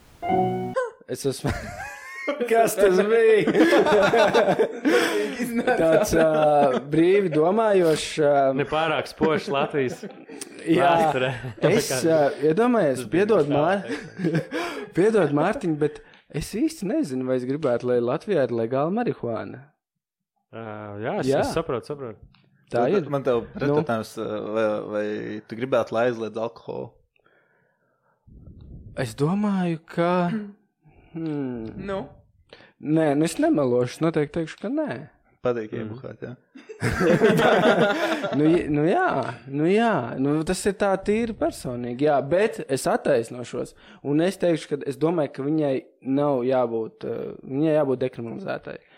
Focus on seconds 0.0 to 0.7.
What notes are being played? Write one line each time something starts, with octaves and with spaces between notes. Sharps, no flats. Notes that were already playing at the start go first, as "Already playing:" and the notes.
F5
B2 F#3 F#5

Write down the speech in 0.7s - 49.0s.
Es esmu. Kas tas bija? Tāds uh, brīvi domājošs. Uh, Nepārāk spožs Latvijas jā, vēsturē. es uh, iedomājos, piedod. Mār... piedod Mārtiņ, bet es īsti nezinu, vai es gribētu, lai Latvijā ir legāla marihuāna. Uh, jā, es, Jā. es saprotu, saprotu. Tā ir. Man tev pretstatājums, vai, vai tu gribētu, lai aizliedz alkoholu? Es domāju, ka. Hmm. Nu, Nē, nu es nemelošu. Noteikti teikšu, ka nē. Patīk iebuhāt, jā. Nu, nu jā, nu jā, nu tas ir tā tīri personīgi. Jā, bet es attaisnošos. Un es teikšu, ka es domāju, ka viņai nav jābūt, uh, viņai jābūt dekriminalizētai.